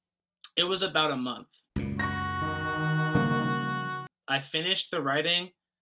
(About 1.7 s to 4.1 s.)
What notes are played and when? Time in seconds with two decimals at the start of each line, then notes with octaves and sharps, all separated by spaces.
1.76 C#2 F#2 A#2
1.99 F#4 C#6 A#6
2.41 D#3
3.15 C#3 F3 G3 A#3